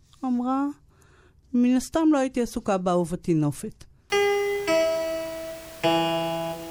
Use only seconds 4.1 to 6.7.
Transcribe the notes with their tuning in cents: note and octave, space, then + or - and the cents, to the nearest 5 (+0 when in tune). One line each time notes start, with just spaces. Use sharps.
G#4 -45
E4 -25
E3 +10